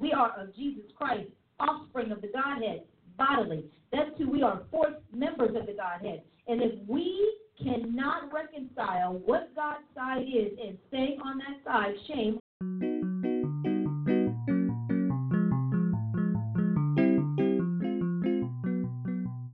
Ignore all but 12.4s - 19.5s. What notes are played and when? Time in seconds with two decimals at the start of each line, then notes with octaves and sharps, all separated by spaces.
12.61 F#3
12.81 B3 D#4 F#4
13.02 F#3
13.23 B3 D#4 F#4
13.43 D3
13.64 G3 B3 D#4 F#4
13.86 D3
14.06 G3 B3 D#4 F#4
14.27 A#2
14.48 F#3 A#3 C#4
14.69 A#2
14.89 F#3 A#3 C#4
15.10 C3
15.31 F3 G#3
15.51 C3
15.72 F3 G#3
15.93 A2
16.14 F3 G#3
16.35 A2
16.55 F3 G#3
16.76 D3
16.97 G3 C4 E4 G4
17.18 D3
17.38 G3 C4 E4 G4
17.59 F3
17.80 G#3 C4 F4
18.01 F3
18.22 G#3 C4 F4
18.42 B2
18.64 F#3 B3
18.84 B2
19.05 F#3 B3
19.26 B2